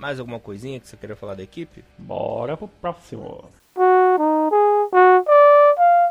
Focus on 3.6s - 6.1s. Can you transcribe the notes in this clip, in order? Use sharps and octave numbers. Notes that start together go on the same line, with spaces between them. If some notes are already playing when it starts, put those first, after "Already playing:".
F#4
D#4
G#4
F#4
D5
F5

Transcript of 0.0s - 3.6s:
Mais alguma coisinha que você queria falar da equipe? Bora pro próximo.